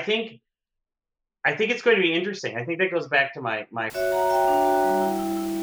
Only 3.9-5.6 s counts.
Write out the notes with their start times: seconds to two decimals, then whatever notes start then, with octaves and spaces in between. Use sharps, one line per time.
3.94 F#4 C#5 E5
4.12 F#4 F#5 A#5
4.30 F#4 E5 G5
4.48 D4
4.65 F#4
4.84 G3
5.01 E4
5.19 E4
5.37 E4